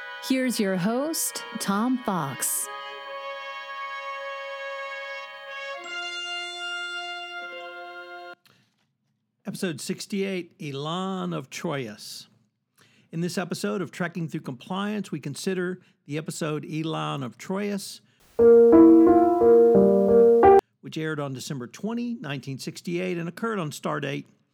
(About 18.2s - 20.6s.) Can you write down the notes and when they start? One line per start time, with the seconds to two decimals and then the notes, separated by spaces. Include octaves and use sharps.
18.39 A#3
18.72 E4
19.07 F4
19.41 A#3
19.75 G3
20.08 A#3
20.43 G4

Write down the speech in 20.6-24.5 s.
which aired on December 20, 1968, and occurred on stardate